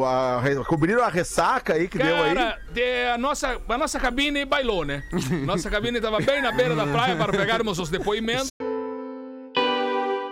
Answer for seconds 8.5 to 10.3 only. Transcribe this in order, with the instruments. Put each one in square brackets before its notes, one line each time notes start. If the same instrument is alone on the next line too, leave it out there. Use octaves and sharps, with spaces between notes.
[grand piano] C4 A4 B4
[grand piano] B3 D4 A#4 [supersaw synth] G4 [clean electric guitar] B4